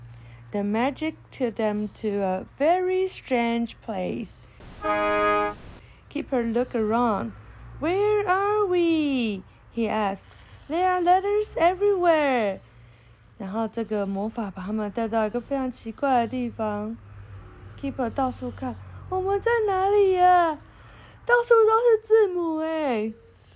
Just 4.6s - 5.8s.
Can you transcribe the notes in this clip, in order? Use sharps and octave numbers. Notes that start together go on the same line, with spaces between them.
G#3 D#4 G#4